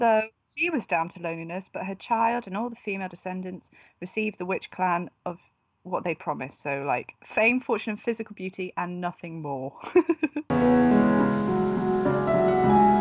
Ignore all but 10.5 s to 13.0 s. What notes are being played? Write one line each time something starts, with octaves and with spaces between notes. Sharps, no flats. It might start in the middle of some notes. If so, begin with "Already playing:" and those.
Already playing: E2 C#3 B3 C#5
B3
G#3
C#3
F#3
F#3
C#3 D5
E5
F#3
F#5
C#2
G#5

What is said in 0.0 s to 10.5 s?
So she was down to loneliness, but her child and all the female descendants received the witch clan of what they promised. So, like fame, fortune, and physical beauty, and nothing more.